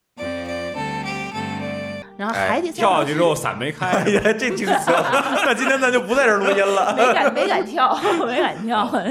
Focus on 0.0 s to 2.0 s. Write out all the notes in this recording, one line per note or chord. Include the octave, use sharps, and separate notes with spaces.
F2 F3 C4 D5
D5
D2 D3 G3 C4 A4
G4
G2 D3 A3 C4 A4
D5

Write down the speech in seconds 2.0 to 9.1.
然后哎海底跳下去之后伞没哎开，呀，这惊悚！那今天咱就不在这儿录音了，没敢没敢跳，没敢跳，